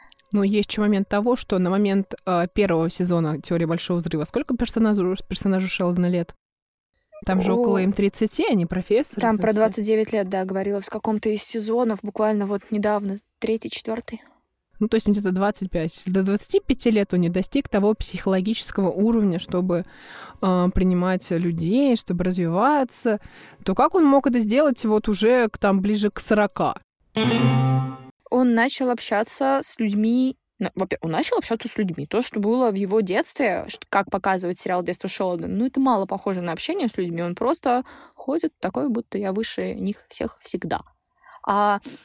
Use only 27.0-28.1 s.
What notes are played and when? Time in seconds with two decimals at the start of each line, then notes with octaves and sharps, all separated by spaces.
27.17 A3
27.24 B2
27.31 A#3
27.38 C3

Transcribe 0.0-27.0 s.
Но есть еще момент того, что на момент э, первого сезона «Теории большого взрыва» сколько персонажу, персонажу Шелдона лет? Там же О. около им 30, они профессоры. Там про все. 29 лет, да, говорила в каком-то из сезонов, буквально вот недавно, третий, четвертый. Ну, то есть где-то 25. Если до 25 лет он не достиг того психологического уровня, чтобы э, принимать людей, чтобы развиваться, то как он мог это сделать вот уже к, там ближе к 40?